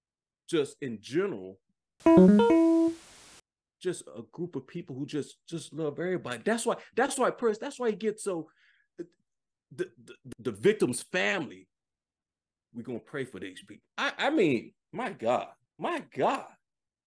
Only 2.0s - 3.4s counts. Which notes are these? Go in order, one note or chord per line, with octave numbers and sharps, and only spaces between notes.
E4
F#3
G#3
A#4
E4